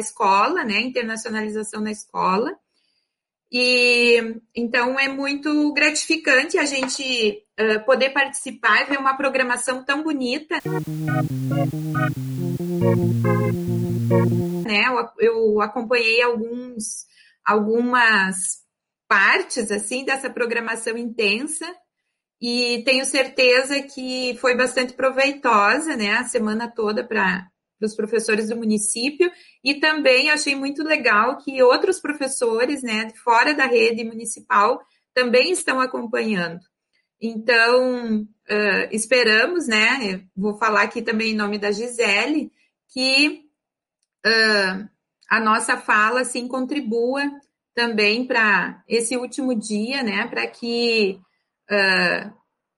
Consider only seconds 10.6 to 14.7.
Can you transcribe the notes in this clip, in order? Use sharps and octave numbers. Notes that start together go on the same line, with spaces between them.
D#3 F#4 A#4
D#3
C3 D#5 F#5
C3
D#3 C#5 F5
D#3
C3 D#5 F#5
C3
F3
F3
A#2 A#4 C#5
A#2
F3 G#4 C5
F3
A#2
A#2
F3 A#4 C#5
F3